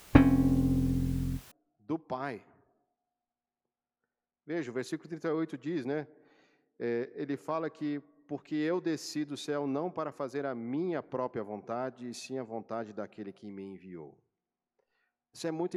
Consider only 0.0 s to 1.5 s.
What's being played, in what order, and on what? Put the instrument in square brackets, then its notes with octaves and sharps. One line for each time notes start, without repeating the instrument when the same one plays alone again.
[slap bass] F1 C4 C#4